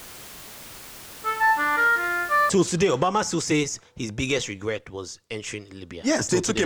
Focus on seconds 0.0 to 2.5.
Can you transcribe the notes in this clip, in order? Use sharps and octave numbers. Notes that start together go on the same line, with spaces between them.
A4
A5
D4
A#4
F4
D5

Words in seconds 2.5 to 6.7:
Till today, Obama still says his biggest regret was entering Libya. Yes, they took today.